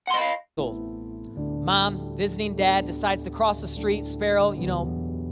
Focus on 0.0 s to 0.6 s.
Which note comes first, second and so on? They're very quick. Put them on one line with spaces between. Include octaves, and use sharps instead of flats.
F#5 C6 D#5 B5 F5